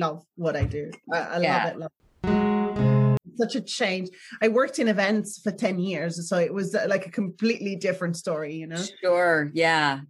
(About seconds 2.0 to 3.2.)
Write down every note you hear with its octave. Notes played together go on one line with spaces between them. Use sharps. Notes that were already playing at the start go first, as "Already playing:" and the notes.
F#3 G#3
C3 G#3